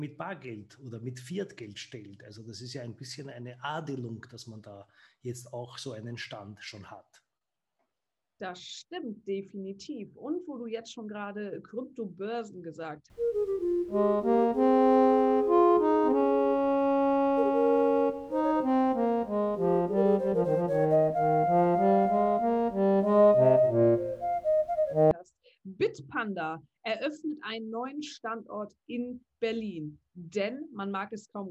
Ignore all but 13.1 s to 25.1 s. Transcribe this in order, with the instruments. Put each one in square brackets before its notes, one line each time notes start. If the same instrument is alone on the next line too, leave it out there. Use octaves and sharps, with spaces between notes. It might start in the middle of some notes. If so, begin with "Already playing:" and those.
[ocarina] A#4
G#4
G4
F4
[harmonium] G#3 [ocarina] G4
[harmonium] A#3 [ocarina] G4
[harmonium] C4 [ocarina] G#4
[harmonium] F4
D#4
C4
C#4
[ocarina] A#4
G#4
A#4
[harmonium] D#4 [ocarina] C5
[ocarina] C#5
C5
[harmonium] C4
A#3
G#3
[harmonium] F3 [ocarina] G4
[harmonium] G3 [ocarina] G#4
[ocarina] A#4
G#4
[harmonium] G3 [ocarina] C5
[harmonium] F3 [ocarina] A#4
[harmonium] D#3 [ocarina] C5
[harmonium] F3
[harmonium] D#3 [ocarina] C#5
[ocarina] D#5
[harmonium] D#3 [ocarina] F5
[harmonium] F3
G3
G#3
A#3
G3
[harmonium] G#3 [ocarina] D#5
[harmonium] C3
C3
A#2
[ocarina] C5
F5
D#5
F5
D#5
C#5
[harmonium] D#3 [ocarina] D#5